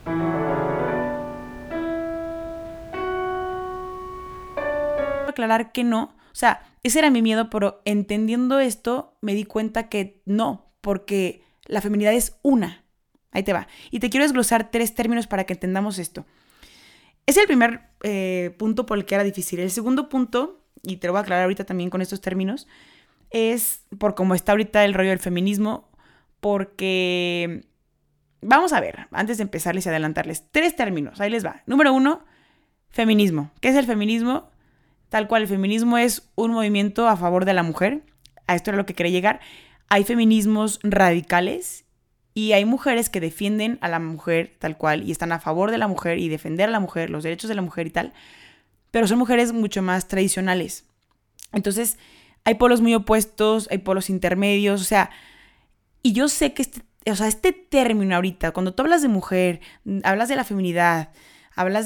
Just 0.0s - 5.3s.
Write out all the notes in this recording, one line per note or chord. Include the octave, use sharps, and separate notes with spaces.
E3 E4
F#3 F#4
D3 D4
C#3 C#4
C#4 C#5
B3 B4
D4 D5
E4 E5
F#4 F#5
D4 D5
C#4 C#5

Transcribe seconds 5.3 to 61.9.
aclarar que no. O sea, ese era mi miedo, pero entendiendo esto me di cuenta que no, porque la feminidad es una. Ahí te va. Y te quiero desglosar tres términos para que entendamos esto. Es el primer eh, punto por el que era difícil. El segundo punto, y te lo voy a aclarar ahorita también con estos términos, es por cómo está ahorita el rollo del feminismo, porque Vamos a ver, antes de empezarles y adelantarles, tres términos, ahí les va. Número uno, feminismo. ¿Qué es el feminismo? Tal cual, el feminismo es un movimiento a favor de la mujer. A esto era lo que quería llegar. Hay feminismos radicales y hay mujeres que defienden a la mujer tal cual y están a favor de la mujer y defender a la mujer, los derechos de la mujer y tal. Pero son mujeres mucho más tradicionales. Entonces, hay polos muy opuestos, hay polos intermedios, o sea, y yo sé que este o sea, este término ahorita, cuando tú hablas de mujer, hablas de la feminidad, hablas